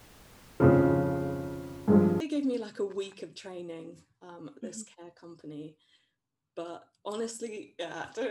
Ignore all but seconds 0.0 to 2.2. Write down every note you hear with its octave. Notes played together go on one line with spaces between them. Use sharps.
F2 C#3 F3
G2 F3 G#3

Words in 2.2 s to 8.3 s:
they gave me like a week of training um, at this mm-hmm. care company but honestly yeah i don't